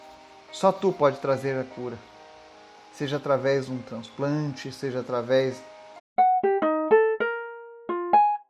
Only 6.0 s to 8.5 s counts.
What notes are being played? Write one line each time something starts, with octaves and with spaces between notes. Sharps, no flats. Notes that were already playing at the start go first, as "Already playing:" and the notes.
F#5
G4
D#4
A4
A#4
F4
G#5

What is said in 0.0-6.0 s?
só tu pode trazer a cura. Seja através de um transplante, seja através